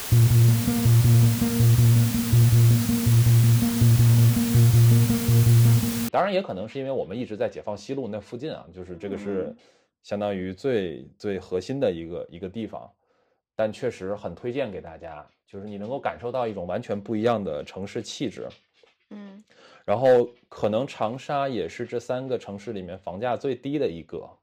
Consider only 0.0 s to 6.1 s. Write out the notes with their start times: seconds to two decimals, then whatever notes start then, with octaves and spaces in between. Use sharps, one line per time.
0.12 A#2
0.30 A#2
0.48 A#3
0.67 A#3
0.85 A#2
1.04 A#2
1.23 A#3
1.41 A#3
1.59 A#2
1.78 A#2
1.96 A#3
2.14 A#3
2.33 A#2
2.52 A#2
2.70 A#3
2.89 A#3
3.06 A#2
3.26 A#2
3.44 A#3
3.62 A#3
3.81 A#2
3.99 A#2
4.18 A#3
4.36 A#3
4.54 A#2
4.73 A#2
4.91 A#3
5.09 A#3
5.28 A#2
5.46 A#2
5.65 A#3
5.83 A#3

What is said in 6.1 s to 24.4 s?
当然，也可能是因为我们一直在解放西路那附近啊，就是这个是相当于最最核心的一个一个地方。但确实很推荐给大家，就是你能够感受到一种完全不一样的城市气质。嗯，然后可能长沙也是这三个城市里面房价最低的一个。